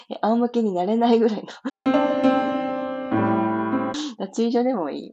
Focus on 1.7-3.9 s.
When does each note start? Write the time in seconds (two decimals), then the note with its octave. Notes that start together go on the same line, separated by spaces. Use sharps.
1.86 C4
1.94 D4
2.24 C4
3.11 A2
3.17 G3
3.72 C4